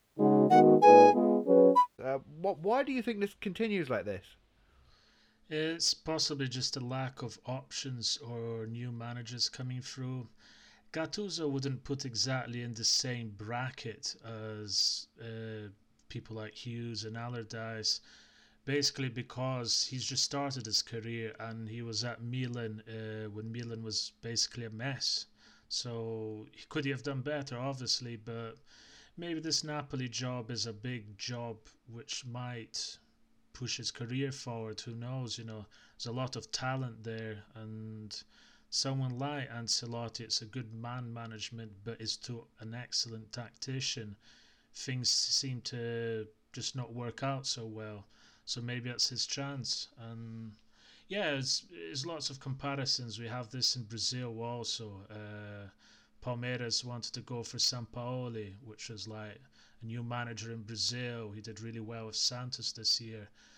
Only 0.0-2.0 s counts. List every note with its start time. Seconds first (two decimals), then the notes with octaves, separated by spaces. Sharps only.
0.19 C#3 G#3 D#4 F#4
0.50 D#3 G#3 B3 F#4 F#5
0.82 A#2 G#3 D#4 G#4 B4 G#5
1.13 G#3 B3 F4 G#4
1.45 F#3 C#4 G#4 B4
1.76 B5